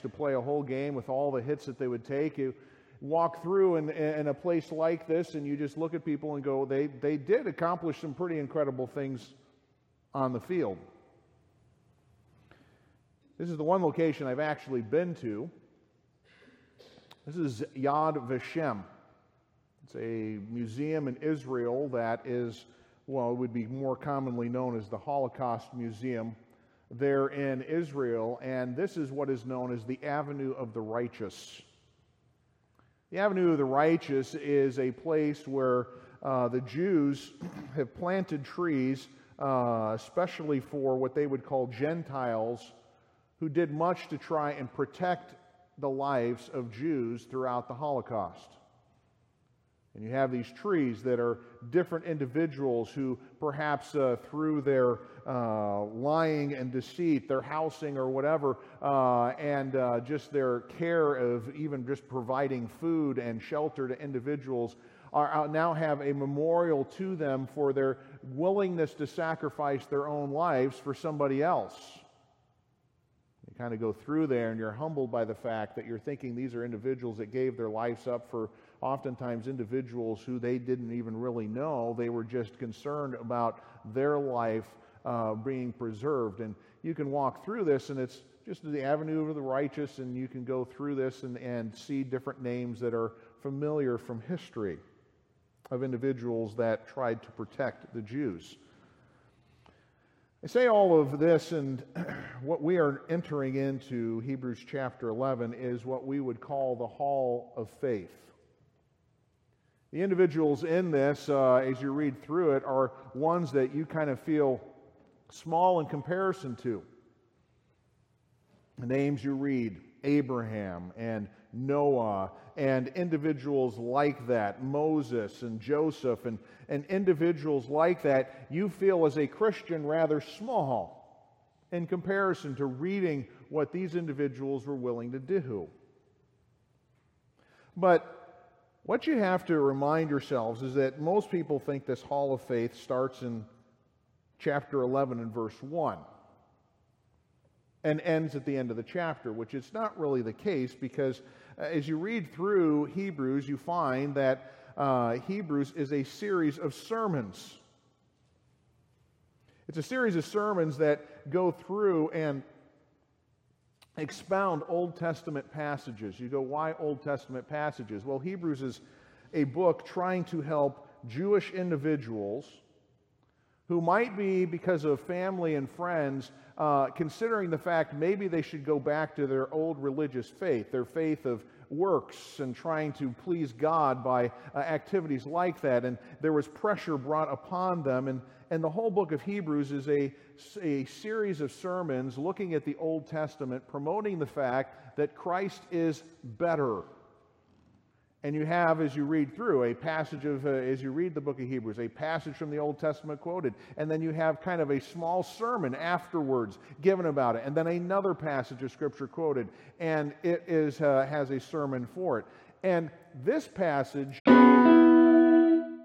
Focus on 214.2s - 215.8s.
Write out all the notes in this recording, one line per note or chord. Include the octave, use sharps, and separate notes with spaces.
B3 C#4 F#4 G#4
E4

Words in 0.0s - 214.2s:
to play a whole game with all the hits that they would take. You walk through in, in a place like this, and you just look at people and go, they, they did accomplish some pretty incredible things on the field. This is the one location I've actually been to. This is Yad Vashem. It's a museum in Israel that is, well, it would be more commonly known as the Holocaust Museum there in Israel. And this is what is known as the Avenue of the Righteous. The Avenue of the Righteous is a place where uh, the Jews have planted trees, uh, especially for what they would call Gentiles who did much to try and protect the lives of Jews throughout the Holocaust. And you have these trees that are different individuals who, perhaps uh, through their uh, lying and deceit, their housing or whatever, uh, and uh, just their care of even just providing food and shelter to individuals, are, uh, now have a memorial to them for their willingness to sacrifice their own lives for somebody else kind of go through there and you're humbled by the fact that you're thinking these are individuals that gave their lives up for oftentimes individuals who they didn't even really know. They were just concerned about their life uh, being preserved. And you can walk through this and it's just the avenue of the righteous, and you can go through this and, and see different names that are familiar from history of individuals that tried to protect the Jews. I say all of this, and what we are entering into, Hebrews chapter 11, is what we would call the hall of faith. The individuals in this, uh, as you read through it, are ones that you kind of feel small in comparison to. The names you read Abraham and Noah and individuals like that, Moses and Joseph and, and individuals like that, you feel as a Christian rather small in comparison to reading what these individuals were willing to do. But what you have to remind yourselves is that most people think this hall of faith starts in chapter 11 and verse 1 and ends at the end of the chapter, which is not really the case because uh, as you read through Hebrews, you find that uh, Hebrews is a series of sermons. It's a series of sermons that go through and expound Old Testament passages. You go, why Old Testament passages? Well, Hebrews is a book trying to help Jewish individuals who might be, because of family and friends, uh, considering the fact maybe they should go back to their old religious faith, their faith of works and trying to please God by uh, activities like that. And there was pressure brought upon them. And, and the whole book of Hebrews is a, a series of sermons looking at the Old Testament, promoting the fact that Christ is better and you have, as you read through, a passage of, uh, as you read the book of Hebrews, a passage from the Old Testament quoted. And then you have kind of a small sermon afterwards given about it. And then another passage of Scripture quoted. And it is, uh, has a sermon for it. And this passage,